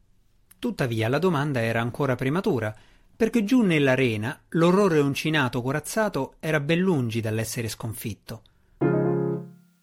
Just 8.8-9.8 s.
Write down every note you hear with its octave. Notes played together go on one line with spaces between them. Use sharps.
C#3 F3 G#3 F4
D#4
F4